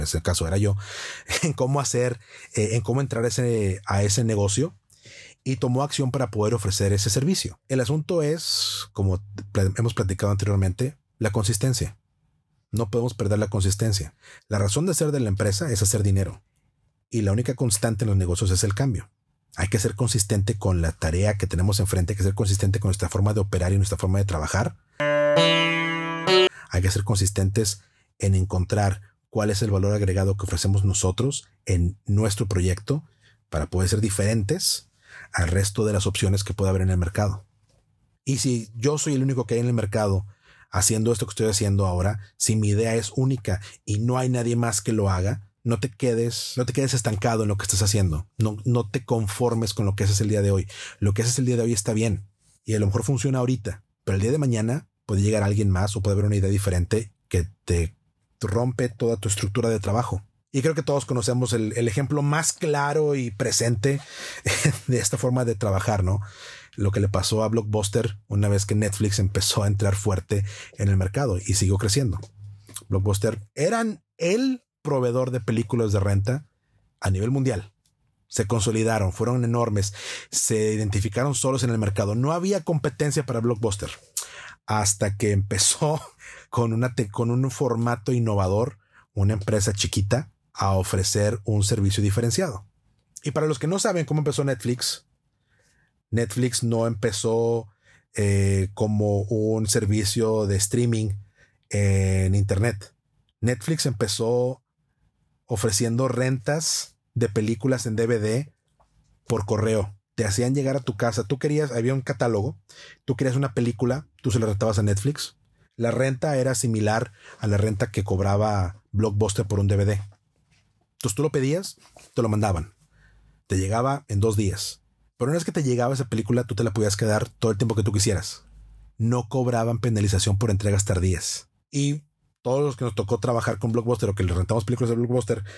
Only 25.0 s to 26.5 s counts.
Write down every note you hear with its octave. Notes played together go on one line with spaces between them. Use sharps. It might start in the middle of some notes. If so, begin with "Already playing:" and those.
Already playing: D3
E3
F#3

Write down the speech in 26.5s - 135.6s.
Hay que ser consistentes en encontrar cuál es el valor agregado que ofrecemos nosotros en nuestro proyecto para poder ser diferentes al resto de las opciones que puede haber en el mercado. Y si yo soy el único que hay en el mercado haciendo esto que estoy haciendo ahora, si mi idea es única y no hay nadie más que lo haga, no te quedes, no te quedes estancado en lo que estás haciendo. No, no te conformes con lo que haces el día de hoy. Lo que haces el día de hoy está bien y a lo mejor funciona ahorita, pero el día de mañana puede llegar alguien más o puede haber una idea diferente que te rompe toda tu estructura de trabajo. Y creo que todos conocemos el, el, ejemplo más claro y presente de esta forma de trabajar, ¿no? Lo que le pasó a Blockbuster una vez que Netflix empezó a entrar fuerte en el mercado y siguió creciendo. Blockbuster eran el proveedor de películas de renta a nivel mundial. Se consolidaron, fueron enormes, se identificaron solos en el mercado. No había competencia para Blockbuster hasta que empezó con, una con un formato innovador, una empresa chiquita, a ofrecer un servicio diferenciado. Y para los que no saben cómo empezó Netflix, Netflix no empezó eh, como un servicio de streaming en Internet. Netflix empezó ofreciendo rentas de películas en DVD por correo. Te hacían llegar a tu casa. Tú querías, había un catálogo. Tú querías una película, tú se la rentabas a Netflix. La renta era similar a la renta que cobraba Blockbuster por un DVD. Entonces tú lo pedías, te lo mandaban. Te llegaba en dos días. Pero una vez que te llegaba esa película, tú te la podías quedar todo el tiempo que tú quisieras. No cobraban penalización por entregas tardías. Y todos los que nos tocó trabajar con Blockbuster o que le rentamos películas de Blockbuster,